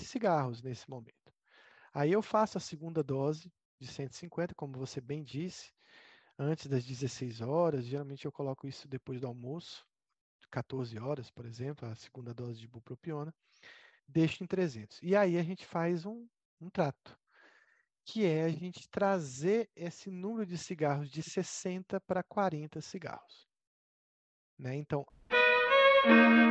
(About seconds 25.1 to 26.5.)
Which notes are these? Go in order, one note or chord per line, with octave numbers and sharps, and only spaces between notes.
B4 D#5
C#5
A#3 D#4